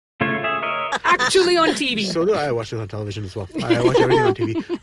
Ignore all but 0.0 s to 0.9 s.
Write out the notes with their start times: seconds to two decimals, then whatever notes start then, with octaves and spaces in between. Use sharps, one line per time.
0.21 C#3 A3 F4 C#5
0.44 G#4 E5
0.62 A#4 C#5 D#5 E5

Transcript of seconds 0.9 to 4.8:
actually on TV. So do I. I watch it on television as well. I watch everything on TV.